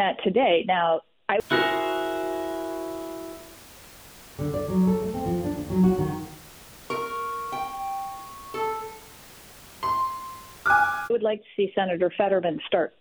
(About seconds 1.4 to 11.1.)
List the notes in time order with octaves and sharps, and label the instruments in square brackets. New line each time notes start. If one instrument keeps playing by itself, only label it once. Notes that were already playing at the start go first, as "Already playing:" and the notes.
[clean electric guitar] E4 F#4 G#4 A#4 C5
[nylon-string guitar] D3
D5
F#3
A4
A3
C4
F3
D4
D#2
F#3
F#4
D#3
[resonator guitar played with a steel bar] A#4 [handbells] C#6
[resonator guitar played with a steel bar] G5
A4
[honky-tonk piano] C6
[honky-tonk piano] G#5 D6 [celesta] F6 F#6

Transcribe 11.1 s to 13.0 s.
would like to see Senator Fetterman start